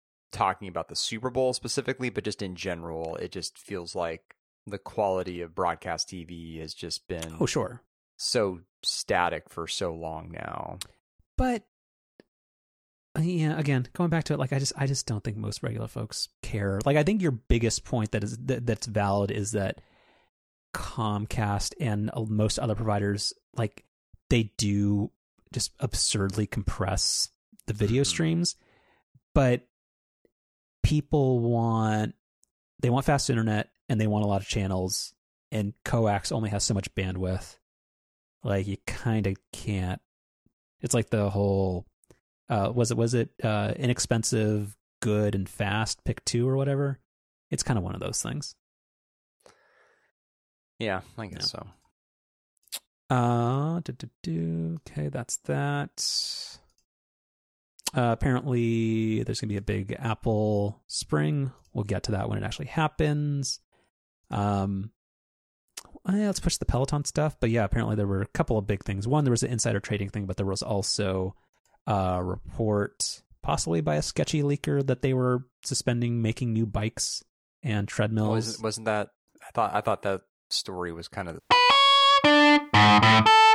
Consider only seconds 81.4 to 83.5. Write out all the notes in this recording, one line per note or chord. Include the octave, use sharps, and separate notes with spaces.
B4
C#5
D4
G#2
A2
A4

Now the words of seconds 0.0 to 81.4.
talking about the Super Bowl specifically, but just in general. It just feels like the quality of broadcast TV has just been Oh sure, so static for so long now. but uh, yeah again going back to it like i just i just don't think most regular folks care like i think your biggest point that is that, that's valid is that comcast and uh, most other providers like they do just absurdly compress the video Mhm. streams but people want they want fast internet and they want a lot of channels and coax only has so much bandwidth like you kind of can't it's like the whole uh was it was it uh inexpensive good and fast pick two or whatever it's kind of one of those things Yeah, I guess so. Uh do, do, do. okay that's that uh, apparently there's gonna be a big apple spring we'll get to that when it actually happens um yeah, let's push the peloton stuff but yeah apparently there were a couple of big things one there was an insider trading thing but there was also a report possibly by a sketchy leaker that they were suspending making new bikes and treadmills. Wasn't, wasn't that? I thought I thought that story was kind of the